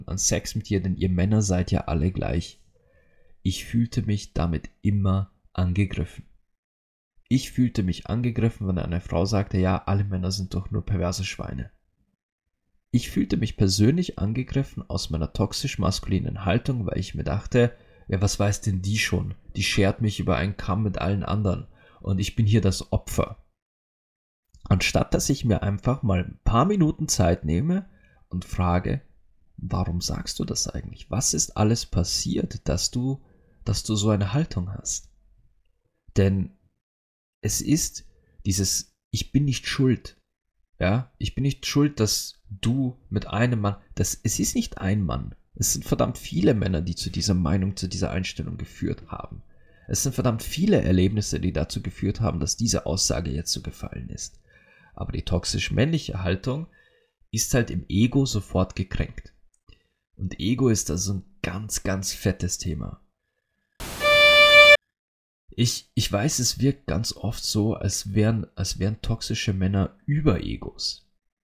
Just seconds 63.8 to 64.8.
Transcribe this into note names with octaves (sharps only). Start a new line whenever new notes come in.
D5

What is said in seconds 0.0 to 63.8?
an Sex mit dir, denn ihr Männer seid ja alle gleich. Ich fühlte mich damit immer angegriffen. Ich fühlte mich angegriffen, wenn eine Frau sagte, ja, alle Männer sind doch nur perverse Schweine. Ich fühlte mich persönlich angegriffen aus meiner toxisch-maskulinen Haltung, weil ich mir dachte, ja, was weiß denn die schon? Die schert mich über einen Kamm mit allen anderen und ich bin hier das Opfer. Anstatt dass ich mir einfach mal ein paar Minuten Zeit nehme und frage, warum sagst du das eigentlich? Was ist alles passiert, dass du, dass du so eine Haltung hast? Denn es ist dieses, ich bin nicht schuld. Ja, ich bin nicht schuld, dass du mit einem Mann, das, es ist nicht ein Mann. Es sind verdammt viele Männer, die zu dieser Meinung, zu dieser Einstellung geführt haben. Es sind verdammt viele Erlebnisse, die dazu geführt haben, dass diese Aussage jetzt so gefallen ist. Aber die toxisch männliche Haltung ist halt im Ego sofort gekränkt. Und Ego ist also ein ganz, ganz fettes Thema.